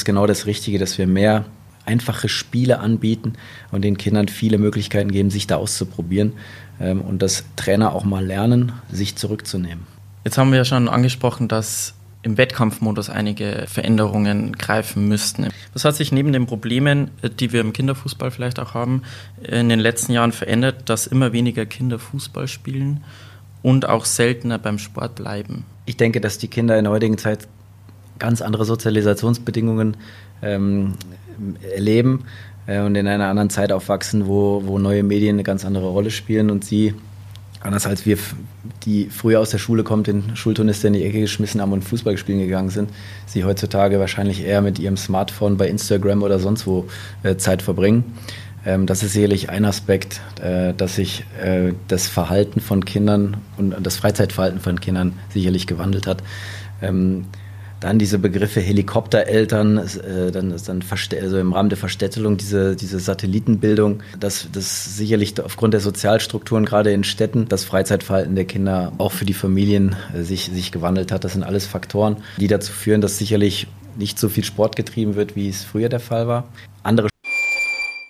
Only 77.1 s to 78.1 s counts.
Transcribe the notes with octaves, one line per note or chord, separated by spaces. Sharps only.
D7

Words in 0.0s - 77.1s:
genau das Richtige, dass wir mehr einfache Spiele anbieten und den Kindern viele Möglichkeiten geben, sich da auszuprobieren ähm, und dass Trainer auch mal lernen, sich zurückzunehmen. Jetzt haben wir ja schon angesprochen, dass im Wettkampfmodus einige Veränderungen greifen müssten. Was hat sich neben den Problemen, äh, die wir im Kinderfußball vielleicht auch haben, in den letzten Jahren verändert, dass immer weniger Kinder Fußball spielen und auch seltener beim Sport bleiben? Ich denke, dass die Kinder in der heutigen Zeit ganz andere Sozialisationsbedingungen ähm, erleben äh, und in einer anderen Zeit aufwachsen, wo, wo neue Medien eine ganz andere Rolle spielen und sie, anders als wir, die früher aus der Schule kommt, den Schulturnister in die Ecke geschmissen haben und Fußball spielen gegangen sind, sie heutzutage wahrscheinlich eher mit ihrem Smartphone bei Instagram oder sonst wo äh, Zeit verbringen. Ähm, das ist sicherlich ein Aspekt, äh, dass sich äh, das Verhalten von Kindern und das Freizeitverhalten von Kindern sicherlich gewandelt hat. Ähm, dann diese Begriffe Helikoptereltern, äh, dann, dann also im Rahmen der Verstädtelung diese, diese Satellitenbildung, dass das sicherlich aufgrund der Sozialstrukturen gerade in Städten das Freizeitverhalten der Kinder auch für die Familien äh, sich, sich gewandelt hat. Das sind alles Faktoren, die dazu führen, dass sicherlich nicht so viel Sport getrieben wird, wie es früher der Fall war. Andere